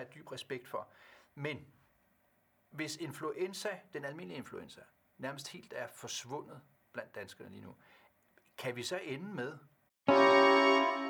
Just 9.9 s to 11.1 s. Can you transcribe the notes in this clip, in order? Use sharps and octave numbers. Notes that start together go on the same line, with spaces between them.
C#4 E4 F4 G4 A#5 C#6